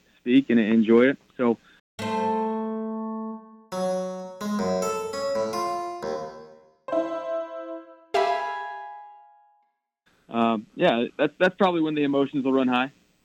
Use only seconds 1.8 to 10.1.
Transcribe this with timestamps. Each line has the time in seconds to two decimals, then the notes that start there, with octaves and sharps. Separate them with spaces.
1.99 A3 C5
3.72 F#3
4.41 G#3
4.59 F#2
4.82 A4
5.13 C#4
5.35 A2
5.53 F4
6.03 D#2
6.88 E4 C5
8.14 G4 E5 F5 G#5 B5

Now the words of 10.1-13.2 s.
um, yeah, that's that's probably when the emotions will run high.